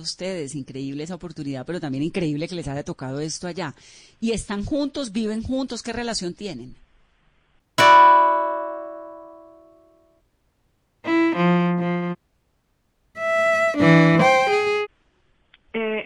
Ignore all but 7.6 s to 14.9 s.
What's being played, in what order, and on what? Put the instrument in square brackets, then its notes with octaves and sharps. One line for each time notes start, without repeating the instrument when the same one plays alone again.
[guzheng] E4 F#4 D5
[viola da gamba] E4
F3
F3
[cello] E5
E3 D4
C5 G5
G#4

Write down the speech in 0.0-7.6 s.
ustedes, increíble esa oportunidad, pero también increíble que les haya tocado esto allá. ¿Y están juntos, viven juntos? ¿Qué relación tienen?